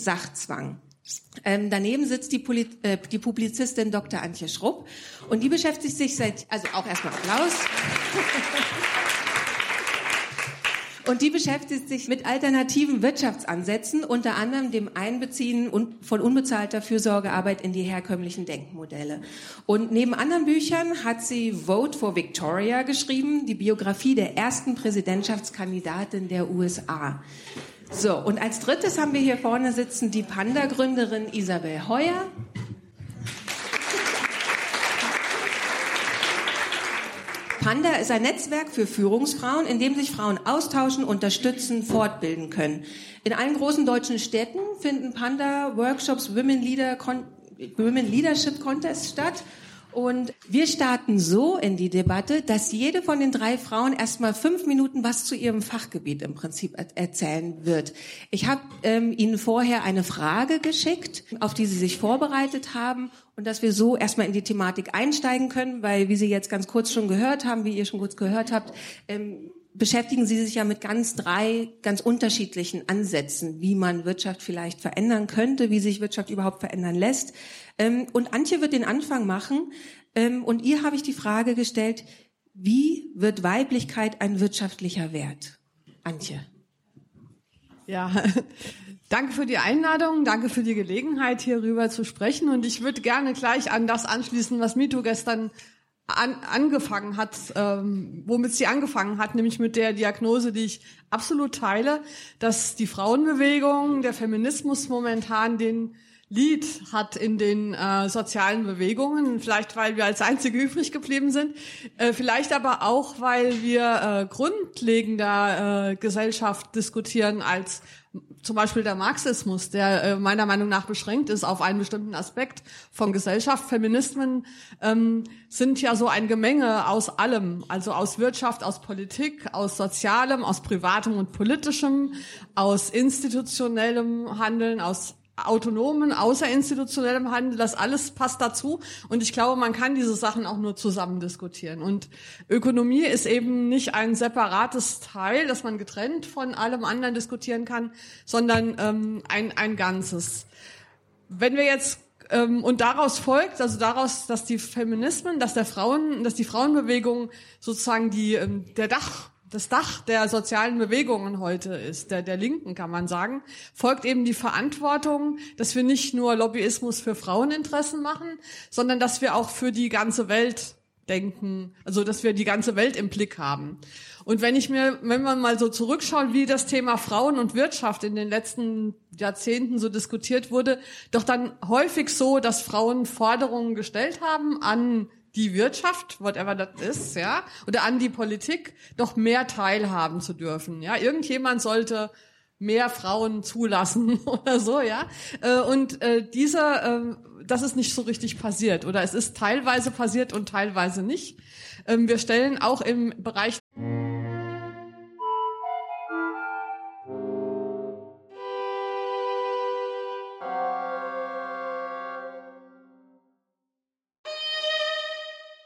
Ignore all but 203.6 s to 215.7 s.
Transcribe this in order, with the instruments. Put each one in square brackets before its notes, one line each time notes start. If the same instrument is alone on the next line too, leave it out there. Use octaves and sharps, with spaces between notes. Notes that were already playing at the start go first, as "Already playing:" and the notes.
[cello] A#2 C#4
F4
[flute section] A4 B5
F5 F#5 B5
F5 G#5
E4 A4 D6 F6
G5 A5
[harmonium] G#2 C3
[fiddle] G4 B4
[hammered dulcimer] F#3 G3 C4 [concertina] G4 C#5 F5 [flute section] C5
[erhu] D#5